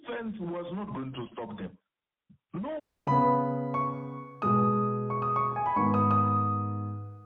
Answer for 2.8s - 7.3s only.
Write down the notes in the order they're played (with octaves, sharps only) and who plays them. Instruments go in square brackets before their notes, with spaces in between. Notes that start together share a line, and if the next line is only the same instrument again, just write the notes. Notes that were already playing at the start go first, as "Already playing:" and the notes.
[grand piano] C#3 B3 B5
C#6
B2 G#3 B3 D#6
C#6
D#6
C#6
G#5
B5
G#2 D#3 B3 C#6
D#6
D#6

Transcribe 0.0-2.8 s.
fence was not going to stop them. No